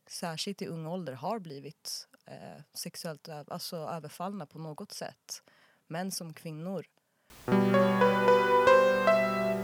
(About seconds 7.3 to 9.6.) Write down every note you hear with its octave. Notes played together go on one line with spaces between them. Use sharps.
B2 G3
C#5
B4
B4
C5
E5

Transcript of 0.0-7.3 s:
särskilt i ung ålder, har blivit eh, sexuellt alltså, överfallna på något sätt. Män som kvinnor.